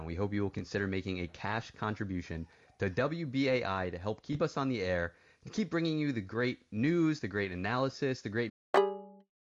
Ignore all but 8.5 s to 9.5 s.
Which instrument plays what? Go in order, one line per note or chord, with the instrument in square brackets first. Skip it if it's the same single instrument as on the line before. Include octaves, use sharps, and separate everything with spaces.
[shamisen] G3 G#4 B5